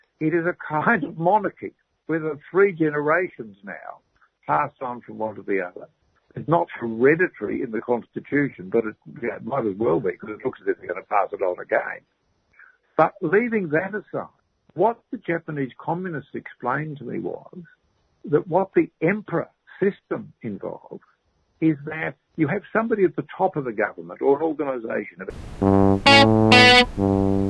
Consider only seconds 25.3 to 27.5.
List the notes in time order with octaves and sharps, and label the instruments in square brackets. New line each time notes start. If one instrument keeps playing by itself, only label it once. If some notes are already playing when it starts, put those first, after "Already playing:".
[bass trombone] G2
[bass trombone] A2 [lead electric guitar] C#4
[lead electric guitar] B3
[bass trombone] G2